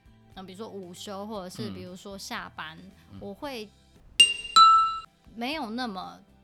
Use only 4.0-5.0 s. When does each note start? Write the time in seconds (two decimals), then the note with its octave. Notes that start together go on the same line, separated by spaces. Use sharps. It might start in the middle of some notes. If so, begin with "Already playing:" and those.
4.20 F7
4.56 E6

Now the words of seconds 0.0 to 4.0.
嗯，比如说午休，或者是比如说下班，嗯、我会